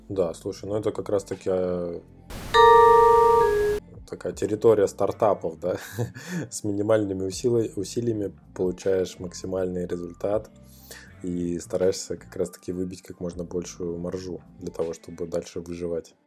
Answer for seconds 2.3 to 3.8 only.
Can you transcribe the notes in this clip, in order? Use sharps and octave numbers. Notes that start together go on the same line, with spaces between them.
A4 A#4 A#5 D6
G#4